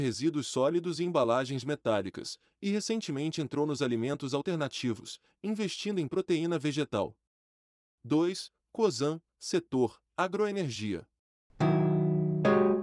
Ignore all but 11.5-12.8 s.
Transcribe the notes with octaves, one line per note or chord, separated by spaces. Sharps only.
D#3 F#3 E4
G#3 F#4 G4 C#5 D#5